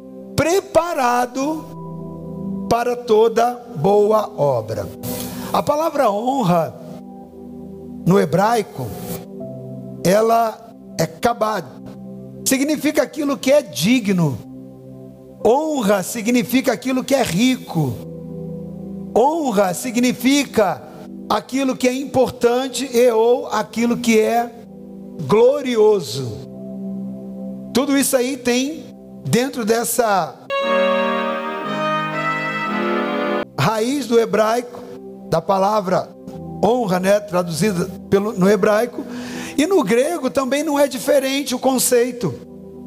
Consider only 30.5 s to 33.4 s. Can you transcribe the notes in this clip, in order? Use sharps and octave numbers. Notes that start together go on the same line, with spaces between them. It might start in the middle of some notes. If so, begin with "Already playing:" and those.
Already playing: C#5
G3 A#3 D#4
D#3 G#3 C4 D#4 D#5
E5
F3 G#3 B3 D4 F4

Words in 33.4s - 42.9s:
raiz do hebraico, da palavra honra, né, traduzida pelo, no hebraico, e no grego também não é diferente o conceito.